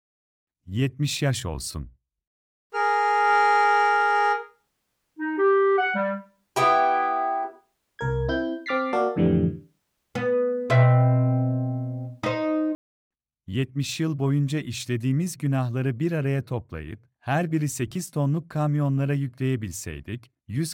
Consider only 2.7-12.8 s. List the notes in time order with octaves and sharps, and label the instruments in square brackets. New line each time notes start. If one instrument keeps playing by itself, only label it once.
[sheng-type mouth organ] G#4 A#4 F6
[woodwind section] D#4
G4
F#5
G3
[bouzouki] B3 E4 G4
[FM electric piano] C2 A#4 G#6
C4 E4 G6
C4 D6 F6 A6 B6 C7
A#3 F#4 D5 F5 A5
F2 A2 D3 E3 G3
[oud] B3
B2 C4 E5
D#4 C5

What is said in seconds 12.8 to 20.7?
70 yıl boyunca işlediğimiz günahları bir araya toplayıp, her biri 8 tonluk kamyonlara yükleyebilseydik, 100